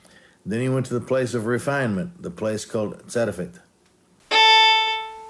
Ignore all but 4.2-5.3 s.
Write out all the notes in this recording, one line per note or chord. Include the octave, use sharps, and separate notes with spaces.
A4